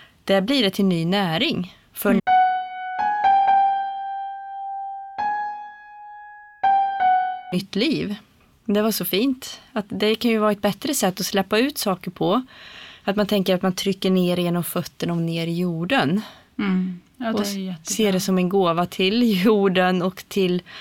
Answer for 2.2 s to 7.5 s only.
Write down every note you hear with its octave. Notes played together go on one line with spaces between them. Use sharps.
F#5
G#5
G5
G5
G#5
G5
F#5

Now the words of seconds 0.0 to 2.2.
där blir det till ny näring för mm.